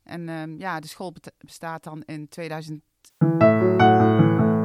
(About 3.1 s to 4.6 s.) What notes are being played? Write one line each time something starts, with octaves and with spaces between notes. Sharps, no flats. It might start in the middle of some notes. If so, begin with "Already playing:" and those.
E3
A2 E5
F#3
A2 F#5
A2
E3
A2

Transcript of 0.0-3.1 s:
En um, ja, de school bestaat dan in 2023